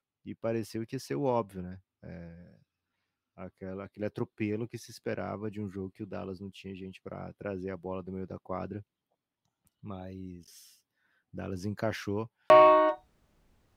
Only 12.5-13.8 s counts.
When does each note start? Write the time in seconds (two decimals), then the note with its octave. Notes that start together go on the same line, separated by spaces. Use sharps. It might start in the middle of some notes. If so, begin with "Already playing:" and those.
Already playing: D#4 F#4